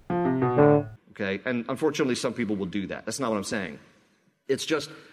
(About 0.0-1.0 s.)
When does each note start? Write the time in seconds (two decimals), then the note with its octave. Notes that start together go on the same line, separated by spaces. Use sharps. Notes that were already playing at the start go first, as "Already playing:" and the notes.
0.10 F3
0.25 C3
0.42 B2
0.57 A2 D3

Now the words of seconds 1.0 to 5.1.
okay? And unfortunately, some people will do that. That's not what I'm saying. It's just